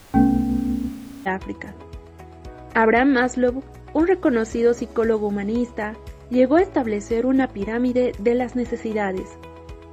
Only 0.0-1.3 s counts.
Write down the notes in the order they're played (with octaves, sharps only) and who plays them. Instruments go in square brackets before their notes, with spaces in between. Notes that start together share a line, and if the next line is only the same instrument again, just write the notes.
[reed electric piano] C2 A3 B3 [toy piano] C#4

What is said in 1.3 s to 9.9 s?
África. Abraham Maslow, un reconocido psicólogo humanista, llegó a establecer una pirámide de las necesidades.